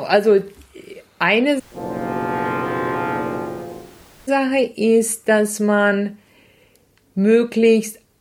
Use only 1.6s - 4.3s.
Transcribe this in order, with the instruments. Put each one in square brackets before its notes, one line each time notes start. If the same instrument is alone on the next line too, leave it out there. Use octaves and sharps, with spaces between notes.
[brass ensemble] F#1 B1 A#2 F3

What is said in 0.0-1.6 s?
Also eine